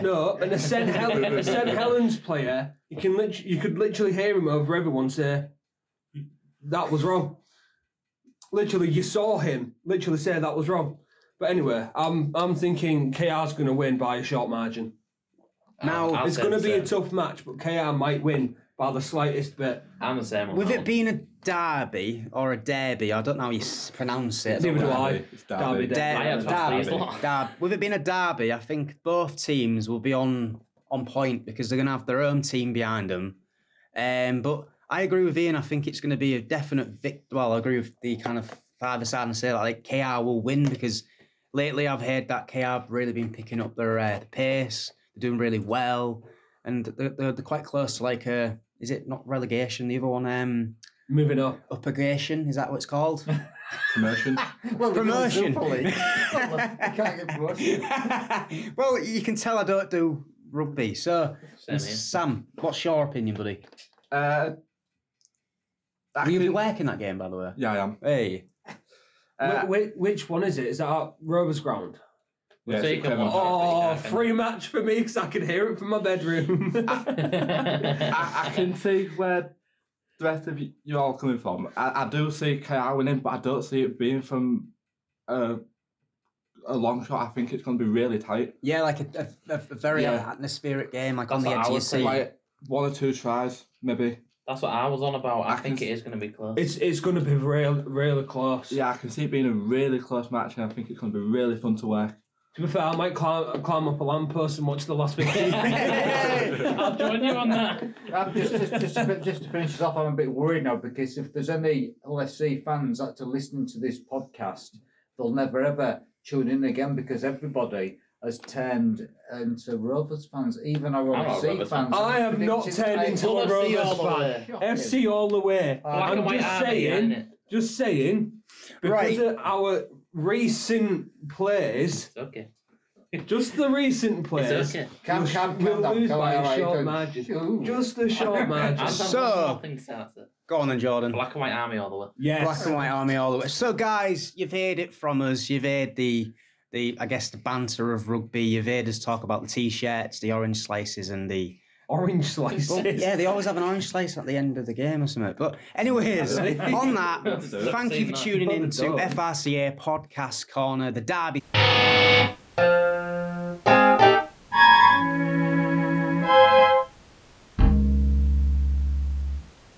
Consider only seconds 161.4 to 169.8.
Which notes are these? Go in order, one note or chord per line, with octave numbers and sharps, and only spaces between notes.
G#2 B3
F3
G#3 C4 F4 G#4
D#4 G4 A4
G#5 A#5 B5 C#6 G#6 A6
E3 C#4
C5 E5 G#5 C6
C#2 D#3